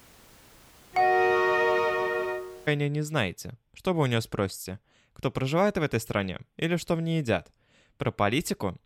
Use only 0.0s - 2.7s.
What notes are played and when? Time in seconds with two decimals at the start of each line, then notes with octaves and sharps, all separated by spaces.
0.96 F#4 A#4 D#5 F#5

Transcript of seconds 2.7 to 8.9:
о ней не знаете. Что вы у нее спросите? Кто проживает в этой стране? Или что в ней едят? Про политику